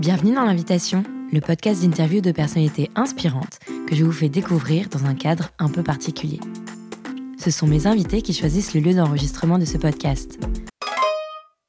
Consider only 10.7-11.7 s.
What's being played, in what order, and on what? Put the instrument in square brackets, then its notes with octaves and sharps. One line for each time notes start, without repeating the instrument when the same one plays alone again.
[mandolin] D#6
G#5
E5
C6
D#5